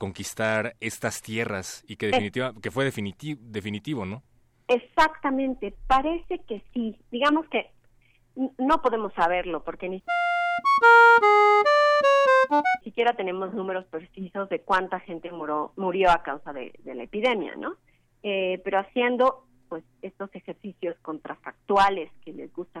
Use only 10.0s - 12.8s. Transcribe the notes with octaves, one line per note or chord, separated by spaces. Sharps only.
F5
C#6
A#4
G#4
D5
C#5
C5
D4
F#5